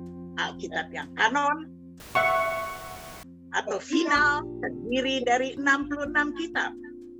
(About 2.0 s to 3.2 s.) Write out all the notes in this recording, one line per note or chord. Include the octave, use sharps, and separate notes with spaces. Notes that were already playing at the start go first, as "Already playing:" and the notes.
E5 F#5 C#6